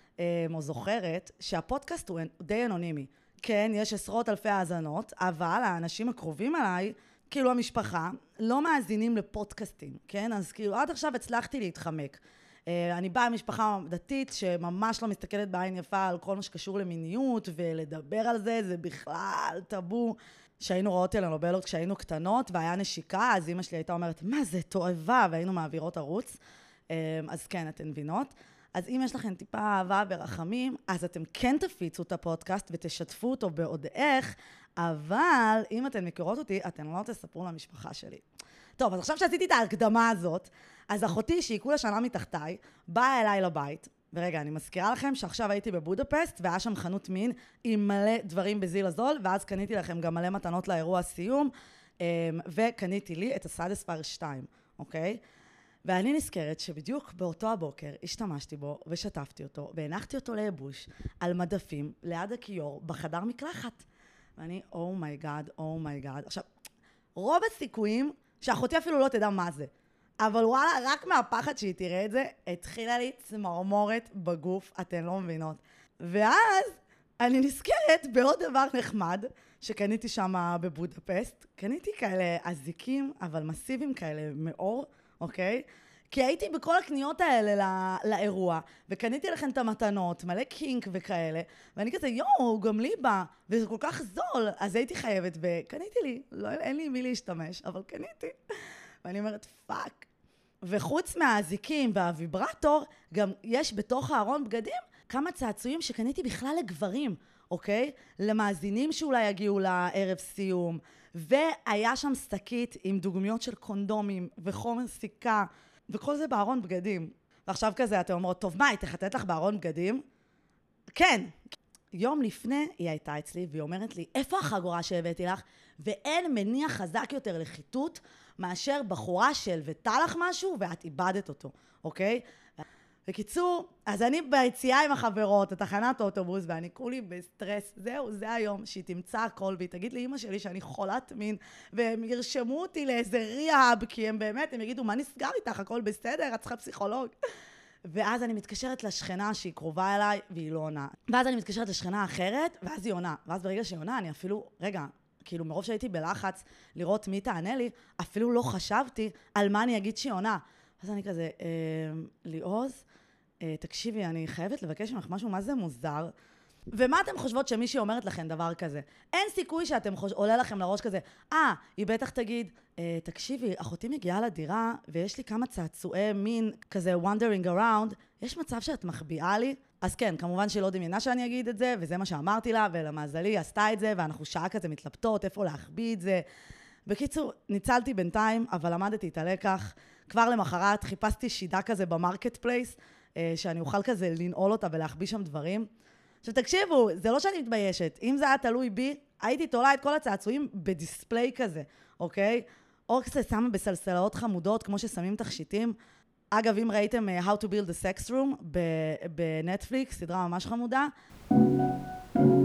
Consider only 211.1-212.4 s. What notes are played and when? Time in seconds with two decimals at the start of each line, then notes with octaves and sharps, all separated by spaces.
211.31 C#3 F#3 B3 F#5
211.59 F#5
212.15 C#3 F#3 B3 F5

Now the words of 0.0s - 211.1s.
אה, או זוכרת, שהפודקאסט הוא די אנונימי. כן, יש עשרות אלפי האזנות, אבל האנשים הקרובים אליי, כאילו המשפחה, לא מאזינים לפודקאסטים, כן? אז כאילו, עד עכשיו הצלחתי להתחמק. אה, אני באה ממשפחה דתית שממש לא מסתכלת בעין יפה על כל מה שקשור למיניות, ולדבר על זה, זה בכלל טאבו. שהיינו רואות טלנובלות כשהיינו קטנות, והיה נשיקה, אז אימא שלי הייתה אומרת, מה זה, תועבה, והיינו מעבירות ערוץ. אה, אז כן, אתן מבינות. אז אם יש לכם טיפה אהבה ורחמים, אז אתם כן תפיצו את הפודקאסט ותשתפו אותו בעוד איך, אבל אם אתן מכירות אותי, אתן לא תספרו למשפחה שלי. טוב, אז עכשיו שעשיתי את ההקדמה הזאת, אז אחותי, שהיא כולה שנה מתחתיי, באה אליי לבית, ורגע, אני מזכירה לכם שעכשיו הייתי בבודפסט, והיה שם חנות מין עם מלא דברים בזיל הזול, ואז קניתי לכם גם מלא מתנות לאירוע סיום, אמ, וקניתי לי את ה Satisfyer 2, אוקיי? ואני נזכרת שבדיוק באותו הבוקר השתמשתי בו ושטפתי אותו, והנחתי אותו לייבוש על מדפים ליד הכיור בחדר מקלחת. ואני, אומייגאד, אומייגאד. עכשיו, רוב הסיכויים שאחותי אפילו לא תדע מה זה. אבל וואלה, רק מהפחד שהיא תראה את זה, התחילה לי צמרמורת בגוף, אתן לא מבינות. ואז אני נזכרת בעוד דבר נחמד, שקניתי שם בבודפסט. קניתי כאלה אזיקים, אבל מסיביים כאלה, מעור, אוקיי? כי הייתי בכל הקניות האלה לא, לאירוע, וקניתי לכם את המתנות, מלא kink וכאלה, ואני כזה, יואו, גם לי בא, וזה כל כך זול, אז הייתי חייבת, וקניתי לי, לא, אין לי מי להשתמש, אבל קניתי. ואני אומרת, fuck. וחוץ מהאזיקים והוויברטור, גם יש בתוך הארון בגדים כמה צעצועים שקניתי בכלל לגברים, אוקיי? למאזינים שאולי יגיעו לערב סיום. והיה שם שקית עם דוגמיות של קונדומים וחומר סיכה, וכל זה בארון בגדים. ועכשיו כזה, אתם אומרות, טוב, מה, היא תחטט לך בארון בגדים? כן. יום לפני היא הייתה אצלי, והיא אומרת לי, איפה החגורה שהבאתי לך? ואין מניע חזק יותר לחיטוט מאשר בחורה שהלוותה לך משהו ואת איבדת אותו, אוקיי? בקיצור, אז אני ביציאה עם החברות, לתחנת אוטובוס, ואני כולי בסטרס. זהו, זה היום שהיא תמצא הכל, והיא תגיד לאימא שלי שאני חולת מין, והם ירשמו אותי לאיזה ריאב, כי הם באמת, הם יגידו, מה נסגר איתך? הכל בסדר? את צריכה פסיכולוג. ואז אני מתקשרת לשכנה שהיא קרובה אליי, והיא לא עונה. ואז אני מתקשרת לשכנה אחרת, ואז היא עונה. ואז ברגע שהיא עונה, אני אפילו, רגע, כאילו מרוב שהייתי בלחץ לראות מי תענה לי, אפילו לא חשבתי על מה אני אגיד שהיא עונה. אז אני כזה, אה, ליעוז, אה, תקשיבי, אני חייבת לבקש ממך משהו, מה זה מוזר? ומה אתן חושבות שמישהי אומרת לכם דבר כזה? אין סיכוי שאתם חוש... עולה לכם לראש כזה, אה, ah, היא בטח תגיד, אה, תקשיבי, אחותי מגיעה לדירה ויש לי כמה צעצועי מין כזה wandering around, יש מצב שאת מחביאה לי? אז כן, כמובן שהיא לא דמיינה שאני אגיד את זה, וזה מה שאמרתי לה, ולמזלי היא עשתה את זה, ואנחנו שעה כזה מתלבטות איפה להחביא את זה. בקיצור, ניצלתי בינתיים, אבל למדתי את הלקח. כבר למחרת חיפשתי שידה כזה ב marketplace, אה, שאני אוכל כזה לנעול אותה ולהחביא שם דברים. עכשיו תקשיבו, זה לא שאני מתביישת. אם זה היה תלוי בי, הייתי תולה את כל הצעצועים ב display כזה, אוקיי? או כזה שמה בסלסלאות חמודות, כמו ששמים תכשיטים. אגב, אם ראיתם uh, How to Build a Sex Room בנטפליקס, סדרה ממש חמודה,